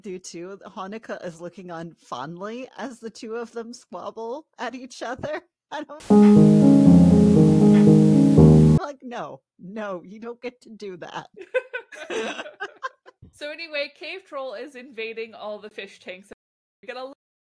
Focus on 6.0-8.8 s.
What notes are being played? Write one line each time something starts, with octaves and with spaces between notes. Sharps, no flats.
G#3
D#3
C#4
F2
G#3
D#3
G#3
D#3
C#4
D#2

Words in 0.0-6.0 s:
do too, Honoka is looking on fondly as the two of them squabble at each other. And I'm